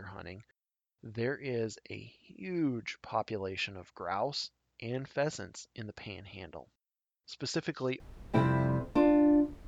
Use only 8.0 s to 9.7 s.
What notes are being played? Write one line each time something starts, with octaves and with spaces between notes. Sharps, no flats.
F2 C3 G3 C4 E4
D4 F4